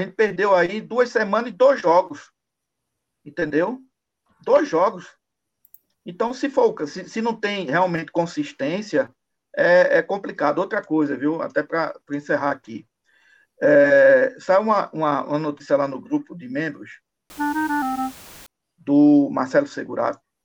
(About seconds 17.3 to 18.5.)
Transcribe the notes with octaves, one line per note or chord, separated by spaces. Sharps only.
D4
D#4
D4
C4
C4